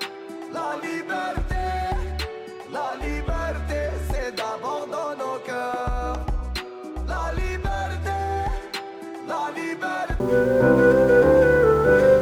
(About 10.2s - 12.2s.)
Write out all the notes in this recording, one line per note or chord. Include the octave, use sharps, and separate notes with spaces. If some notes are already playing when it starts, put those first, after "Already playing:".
Already playing: C2 B2 G3 B3
B4
C5
C2 C3 G3 C4 E4 B4
B4
C5
B4
D2 D3 A3 E4 C5
B4
A4
B2 G3 D4 B4
C5